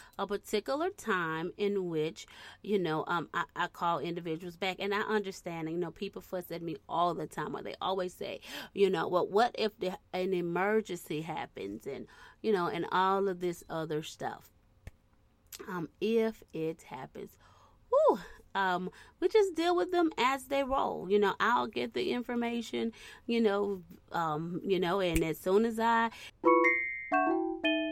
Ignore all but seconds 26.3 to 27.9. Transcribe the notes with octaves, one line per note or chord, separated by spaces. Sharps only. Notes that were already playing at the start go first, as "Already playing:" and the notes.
E4 F4 B4 B5 C#6 C#7
A#6 C7 C#7
D4 E5 F#5 C#6 G6 E7
E4 F#4 G5
D#4 E5 A6 D#7 G7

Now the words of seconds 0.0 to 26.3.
A particular time in which, you know, um, I, I, call individuals back, and I understand. You know, people fuss at me all the time, or they always say, you know, well, what if the, an emergency happens, and you know, and all of this other stuff. Um, if it happens, whew, um, we just deal with them as they roll. You know, I'll get the information, you know, um, you know, and as soon as I